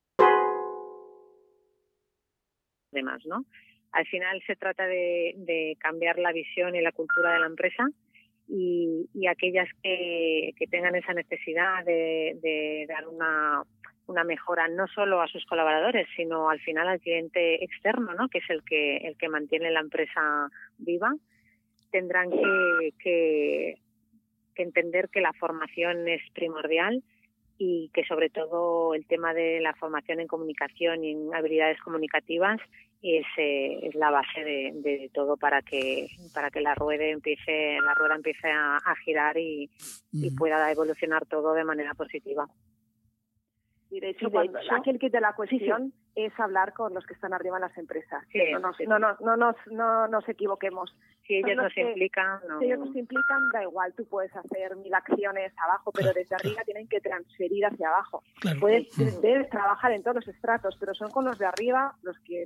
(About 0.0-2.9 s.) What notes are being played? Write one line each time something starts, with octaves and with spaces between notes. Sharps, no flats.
F#4 G#4 B4 C5